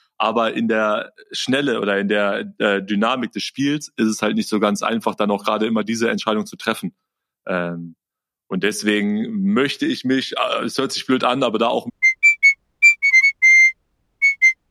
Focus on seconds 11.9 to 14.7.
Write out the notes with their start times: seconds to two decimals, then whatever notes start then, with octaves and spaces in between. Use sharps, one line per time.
12.03 C7
12.23 D7
12.43 C#7
12.83 D7
13.03 C#7
13.12 C7
13.22 C#7
13.42 C7
14.22 C#7
14.42 C7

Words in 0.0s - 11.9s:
Aber in der Schnelle oder in der äh, Dynamik des Spiels ist es halt nicht so ganz einfach, dann auch gerade immer diese Entscheidung zu treffen. Ähm, und deswegen möchte ich mich, äh, es hört sich blöd an, aber da auch ein